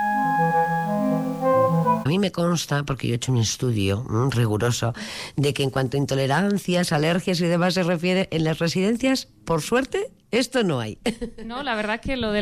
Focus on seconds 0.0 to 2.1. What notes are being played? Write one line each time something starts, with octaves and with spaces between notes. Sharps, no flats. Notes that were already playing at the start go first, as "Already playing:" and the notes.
Already playing: G#3 G#5
C4
E3
E3
E3
E3
G#3
C4
E3
E3
C4 C5
A2
E3
A3 B4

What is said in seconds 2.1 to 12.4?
a mí me consta, porque yo he hecho un estudio un riguroso, de que en cuanto a intolerancias, alergias y demás se refiere, en las residencias, por suerte, esto no hay. No, la verdad que lo de